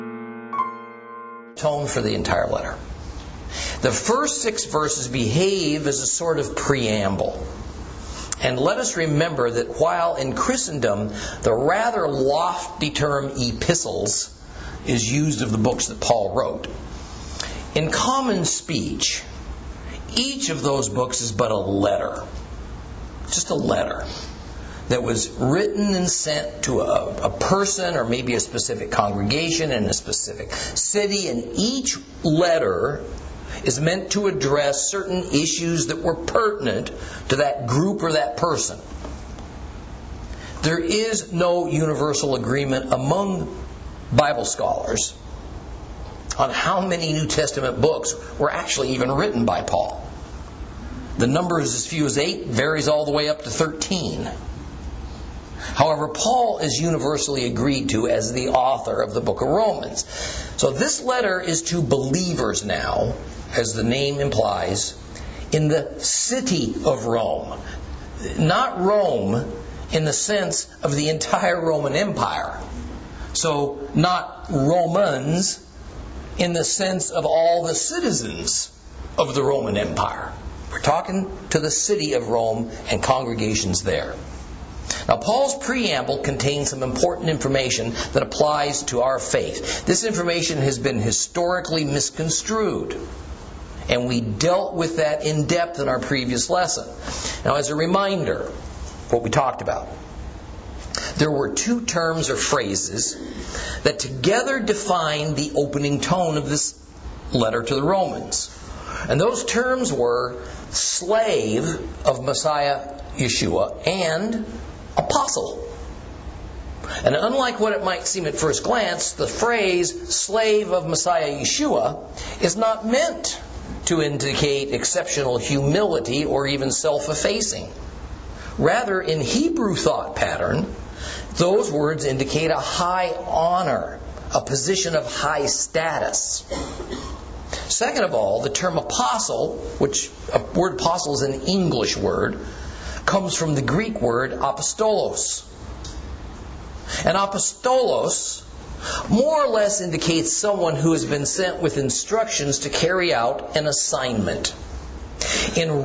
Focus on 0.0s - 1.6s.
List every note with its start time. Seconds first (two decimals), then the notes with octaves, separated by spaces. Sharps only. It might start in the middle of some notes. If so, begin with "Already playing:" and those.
Already playing: A#2 A3
0.53 C#6
0.58 C6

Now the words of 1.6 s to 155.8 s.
tone for the entire letter. The first six verses behave as a sort of preamble. And let us remember that while in Christendom the rather lofty term epistles is used of the books that Paul wrote, in common speech, each of those books is but a letter. Just a letter that was written and sent to a, a, person or maybe a specific congregation in a specific city, and each letter is meant to address certain issues that were pertinent to that group or that person. There is no universal agreement among Bible scholars on how many New Testament books were actually even written by Paul. The number is as few as eight, varies all the way up to 13. However, Paul is universally agreed to as the author of the book of Romans. So this letter is to believers now, as the name implies, in the city of Rome. Not Rome in the sense of the entire Roman Empire. So, not Romans in the sense of all the citizens of the Roman Empire. We're talking to the city of Rome and congregations there. Now, Paul's preamble contains some important information that applies to our faith. This information has been historically misconstrued, and we dealt with that in depth in our previous lesson. Now, as a reminder, what we talked about. There were two terms or phrases that together define the opening tone of this letter to the Romans. And those terms were slave of Messiah Yeshua and apostle. And unlike what it might seem at first glance, the phrase slave of Messiah Yeshua is not meant to indicate exceptional humility or even self effacing. Rather, in Hebrew thought pattern, those words indicate a high honor, a position of high status. Second of all, the term apostle, which a word apostle is an English word, comes from the Greek word apostolos. And apostolos more or less indicates someone who has been sent with instructions to carry out an assignment. In